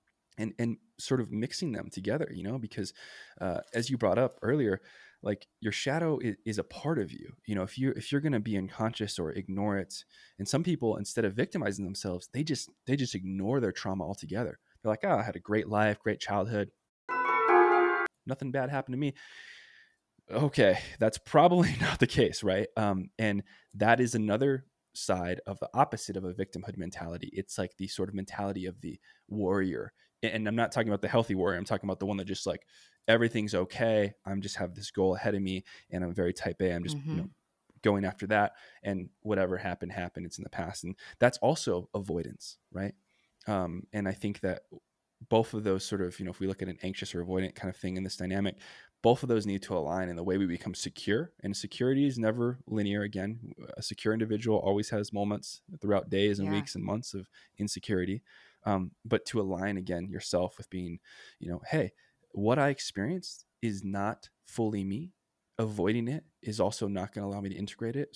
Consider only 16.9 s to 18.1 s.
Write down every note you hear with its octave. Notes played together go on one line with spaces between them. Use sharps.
B4 E6
A4 C#6
F4 G4 G#4
F5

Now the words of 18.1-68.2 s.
Nothing bad happened to me. Okay that's probably not the case right? Um, and that is another side of the opposite of a victimhood mentality. It's like the sort of mentality of the warrior. And i'm not talking about the healthy warrior i'm talking about the one that just like everything's okay. I'm just have this goal ahead of me and I'm very type A. I'm just, mm-hmm. you know, going after that and whatever happened, happened. It's in the past. And that's also avoidance, right? Um, and I think that both of those sort of, you know, if we look at an anxious or avoidant kind of thing in this dynamic, both of those need to align in the way we become secure. And security is never linear. Again, a secure individual always has moments throughout days and yeah. weeks and months of insecurity. Um, but to align again yourself with being, you know, hey, what I experienced is not fully me. Avoiding it is also not going to allow me to integrate it.